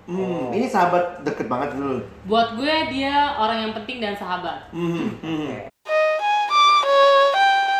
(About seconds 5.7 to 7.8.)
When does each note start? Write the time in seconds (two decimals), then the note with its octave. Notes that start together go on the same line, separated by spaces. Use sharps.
5.88 D#5
6.22 G#5
6.51 D6
6.86 C#5
7.36 G5